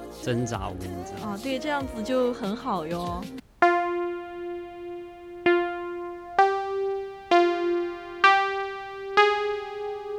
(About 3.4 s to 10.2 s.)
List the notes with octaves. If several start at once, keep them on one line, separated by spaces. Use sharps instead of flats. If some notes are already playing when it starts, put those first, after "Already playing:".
F4
F4
G4
F4
G4
G#4